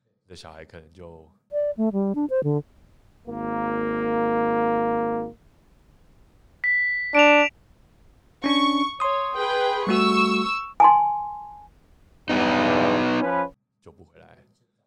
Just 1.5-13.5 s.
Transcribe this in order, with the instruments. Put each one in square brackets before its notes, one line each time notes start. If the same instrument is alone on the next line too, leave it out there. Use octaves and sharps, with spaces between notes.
[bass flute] D5
A3
G3
D4
C5
D3
[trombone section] G#1 A#3
[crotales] B6
[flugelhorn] D4 [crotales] D7 E7 F7
[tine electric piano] C#4 D4 [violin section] C#6
[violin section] C#5 [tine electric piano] C6 D#6
[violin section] G#4 B4 G5
[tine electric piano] G3 A3 F#4 [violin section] C#6 E6
[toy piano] G#5 A5 C6
[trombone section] E2 G2 [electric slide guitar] B3 D#4
[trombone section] F3 C#4 B4